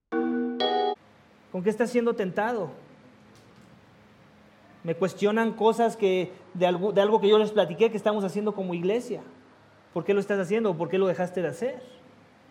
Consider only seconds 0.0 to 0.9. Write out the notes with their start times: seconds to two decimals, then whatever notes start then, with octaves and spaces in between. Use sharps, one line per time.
0.12 B3 E4 A#4
0.60 G4 G#4 B4 D#5 F#5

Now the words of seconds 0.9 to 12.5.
¿Con qué estás siendo tentado? Me cuestionan cosas que, de, algo, que yo les platiqué que estamos haciendo como iglesia. ¿Por qué lo estás haciendo? ¿Por qué lo dejaste de hacer?